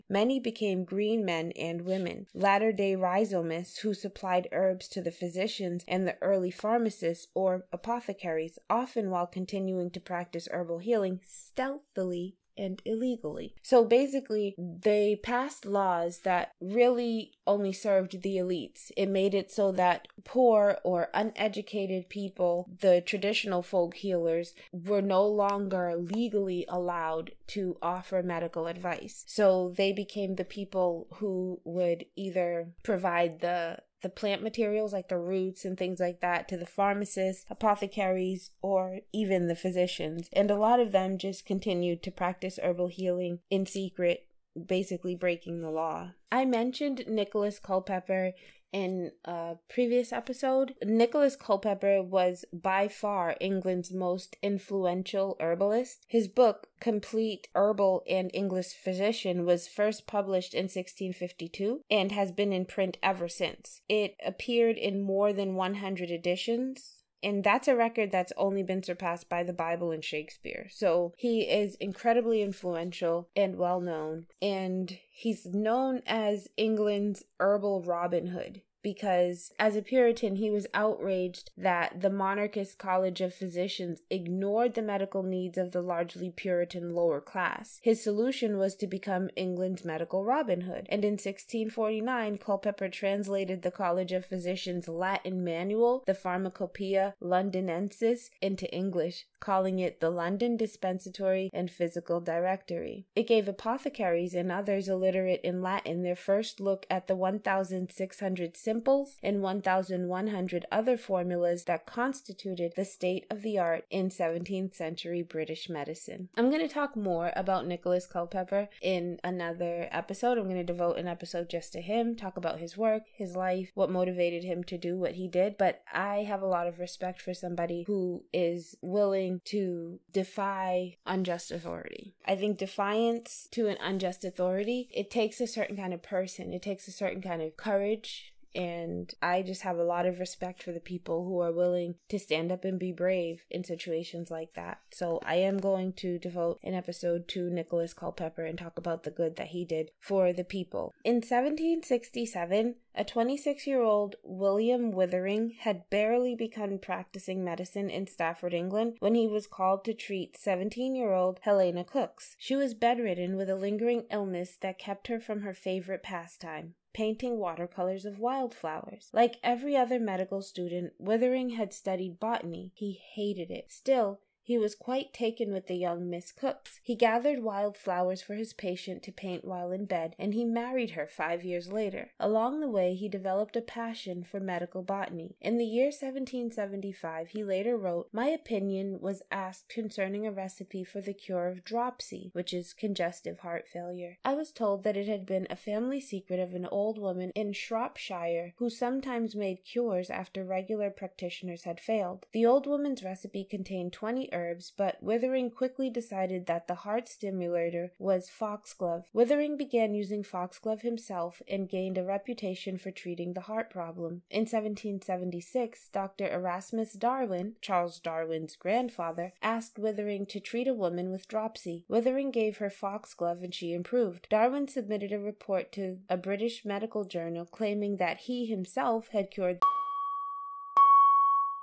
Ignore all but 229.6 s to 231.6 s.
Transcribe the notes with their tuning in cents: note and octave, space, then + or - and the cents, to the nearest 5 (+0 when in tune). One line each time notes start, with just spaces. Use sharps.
C#6 +30
C#6 +10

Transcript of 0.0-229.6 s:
Many became green men and women. Latter day rhizotomists who supplied herbs to the physicians and the early pharmacists or apothecaries, often while continuing to practice herbal healing stealthily and illegally. So basically, they passed laws that really only served the elites. It made it so that poor or uneducated people, the traditional folk healers, were no longer legally allowed to offer medical advice. So they became the people who would either provide the the plant materials like the roots and things like that to the pharmacists, apothecaries, or even the physicians. And a lot of them just continued to practice herbal healing in secret, basically breaking the law. I mentioned Nicholas Culpeper in a previous episode. Nicholas Culpeper was by far England's most influential herbalist. His book, Complete Herbal and English Physician, was first published in 1652 and has been in print ever since. It appeared in more than 100 editions and that's a record that's only been surpassed by the Bible and Shakespeare. So he is incredibly influential and well known. And he's known as England's herbal Robin Hood because as a Puritan, he was outraged that the monarchist College of Physicians ignored the medical needs of the largely Puritan lower class. His solution was to become England's medical Robin Hood, and in 1649, Culpeper translated the College of Physicians' Latin manual, the Pharmacopoeia Londinensis, into English, calling it the London Dispensatory and Physical Directory. It gave apothecaries and others illiterate in Latin their first look at the 1,600 simples and 1,100 other formulas that constituted the state of the art in 17th century British medicine. I'm going to talk more about Nicholas Culpeper in another episode. I'm going to devote an episode just to him, talk about his work, his life, what motivated him to do what he did. But I have a lot of respect for somebody who is willing willing to defy unjust authority. I think defiance to an unjust authority, it takes a certain kind of person. It takes a certain kind of courage and I just have a lot of respect for the people who are willing to stand up and be brave in situations like that. So I am going to devote an episode to Nicholas Culpeper and talk about the good that he did for the people. In 1767, a 26 year old William Withering had barely begun practicing medicine in Stafford, England, when he was called to treat 17 year old Helena Cookes. She was bedridden with a lingering illness that kept her from her favorite pastime painting watercolors of wildflowers. Like every other medical student, Withering had studied botany. He hated it. Still, he was quite taken with the young Miss Cookes. He gathered wild flowers for his patient to paint while in bed, and he married her five years later. Along the way, he developed a passion for medical botany. In the year 1775, he later wrote, My opinion was asked concerning a recipe for the cure of dropsy, which is congestive heart failure. I was told that it had been a family secret of an old woman in Shropshire who sometimes made cures after regular practitioners had failed. The old woman's recipe contained 20 herbs, but Withering quickly decided that the heart stimulator was foxglove. Withering began using foxglove himself and gained a reputation for treating the heart problem. In 1776, Dr. Erasmus Darwin, Charles Darwin's grandfather, asked Withering to treat a woman with dropsy. Withering gave her foxglove and she improved. Darwin submitted a report to a British medical journal claiming that he himself had cured